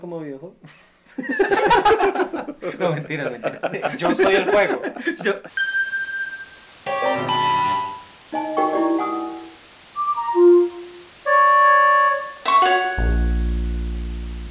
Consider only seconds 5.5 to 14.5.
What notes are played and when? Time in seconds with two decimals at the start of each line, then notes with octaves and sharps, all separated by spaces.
5.57 G6
6.87 G4 C#5
7.02 C4 D5 A#5
7.15 G#1 B2
7.29 G2 A5 B5
8.32 D#4 D#5 G#5 A5
8.57 D#4 F#4 A#4 D#5 G5 C#6
8.73 E4 G4 D5
8.99 F#5 G#5 D#6 E6
9.97 D6
10.16 A#5
10.34 F4
11.26 C#5 D5
12.45 E5 C#6
12.62 F#4 C#5 F#5
12.97 A#1